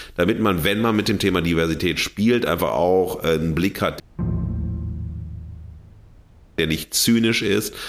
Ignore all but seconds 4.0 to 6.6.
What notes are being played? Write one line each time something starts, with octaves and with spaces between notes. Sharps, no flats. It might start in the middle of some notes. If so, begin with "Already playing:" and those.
G#1 D#2 A2 F3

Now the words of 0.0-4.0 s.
damit man, wenn man mit dem Thema Diversität spielt, einfach auch äh, einen Blick hat,